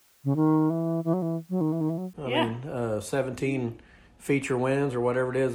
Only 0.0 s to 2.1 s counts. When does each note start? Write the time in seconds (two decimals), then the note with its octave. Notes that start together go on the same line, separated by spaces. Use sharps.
0.24 C#3
0.36 D#3
0.70 E3
1.04 E3
1.13 F#3
1.22 E3
1.50 F#3
1.61 D#3
1.72 E3
1.81 D#3
1.89 E3
1.98 F#3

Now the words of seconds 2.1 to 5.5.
I Yeah. mean, uh, seventeen feature wins or whatever it is.